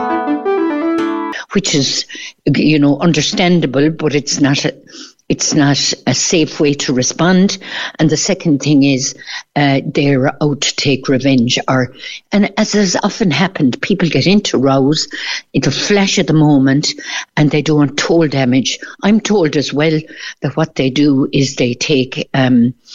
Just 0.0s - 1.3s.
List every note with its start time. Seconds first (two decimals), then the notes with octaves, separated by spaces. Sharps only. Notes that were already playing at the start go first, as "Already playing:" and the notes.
Already playing: A3 B3
0.09 E4
0.27 D4
0.45 G4
0.58 E4
0.70 D4
0.82 E4
0.98 A3 D4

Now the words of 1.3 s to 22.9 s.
which is, you know, understandable, but it's not a, it's not a safe way to respond. And the second thing is uh, they're out to take revenge. Or, and as has often happened, people get into rows, into flash at the moment, and they do untold damage. I'm told as well that what they do is they take um,